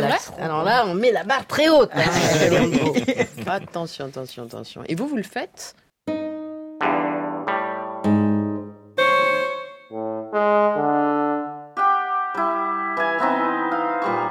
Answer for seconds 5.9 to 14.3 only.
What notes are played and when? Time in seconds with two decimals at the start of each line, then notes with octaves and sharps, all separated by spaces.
6.07 D#4
6.81 E2 G2 D3
7.47 A2 G3
8.04 G#2
8.98 C5 C#5
9.92 A2
10.33 G#3
10.77 D3
11.77 G4 F#5 G5
12.34 G3 E4
12.97 E3 G#5
13.19 E3 B3 C4 D#4
13.72 F5
14.02 A#2 G3 C#6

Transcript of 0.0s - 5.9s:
vrai. Alors là, on met la barre très haute. attention, attention, attention. Et vous, vous le faites?